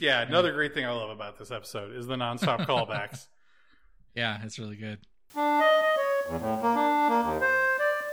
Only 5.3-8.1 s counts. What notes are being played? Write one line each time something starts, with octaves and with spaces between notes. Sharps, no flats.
D4
D#5
D#5
C#5
E2
A2
A#3
D4
A#3
D#2
C5
D5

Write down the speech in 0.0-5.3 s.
yeah another great thing I love about this episode is the non-stop callbacks. Yeah, it's really good.